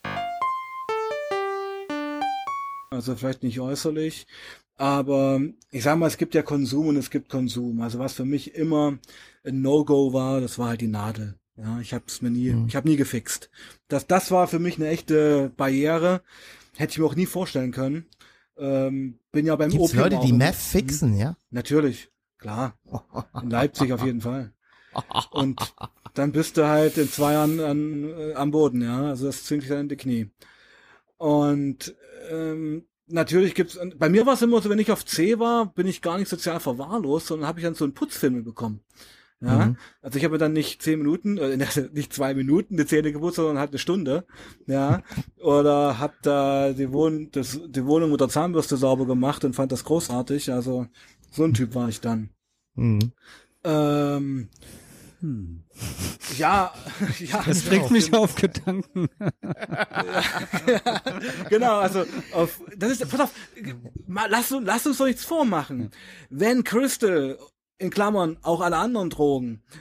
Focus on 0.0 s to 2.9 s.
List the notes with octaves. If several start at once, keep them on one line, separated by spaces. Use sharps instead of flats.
G1
F5
C6
A4
D5
G4
D4
G5
C#6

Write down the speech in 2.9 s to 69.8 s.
Also vielleicht nicht äußerlich, aber ich sag mal, es gibt ja Konsum und es gibt Konsum. Also was für mich immer ein No-Go war, das war halt die Nadel. Ja, ich habe es mir nie, ich habe nie gefixt. Das, das war für mich eine echte Barriere. Hätte ich mir auch nie vorstellen können. Ähm, bin ja beim Gibt's Opium Leute, die Meth fixen, ja? Natürlich, klar. In Leipzig auf jeden Fall. Und dann bist du halt in zwei Jahren an, äh, am Boden, ja. Also das zwingt dich dann in die Knie. Und ähm, natürlich gibt's. Bei mir war es immer so, wenn ich auf C war, bin ich gar nicht sozial verwahrlost, sondern habe ich dann so einen Putzfilm bekommen. Ja, Mhm. also ich habe dann nicht zehn Minuten, äh, nicht zwei Minuten die Zähne geputzt, sondern halt eine Stunde, ja, oder hab da die, Wohn das, die Wohnung mit der Zahnbürste sauber gemacht und fand das großartig, also so ein Typ war ich dann. Mhm. Ähm, ja, ja, Das bringt mich auf Gedanken. genau, also auf, das ist, pass auf, lass, uns- lass uns doch nichts vormachen. Wenn Crystal, in Klammern auch alle anderen Drogen,